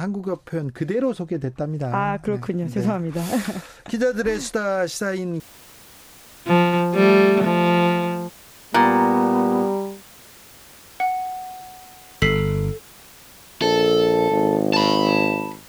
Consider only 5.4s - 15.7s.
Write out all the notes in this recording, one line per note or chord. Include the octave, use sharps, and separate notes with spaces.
F3
G3 A3
F3
A#2 G3 B3 A#5
F#5
G1 A4 B6 C7
A#1 A4
G#1
A5 B5